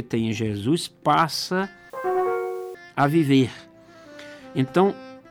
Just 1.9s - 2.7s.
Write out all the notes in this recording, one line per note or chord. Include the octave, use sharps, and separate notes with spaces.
C5
F#4
F#4
A#4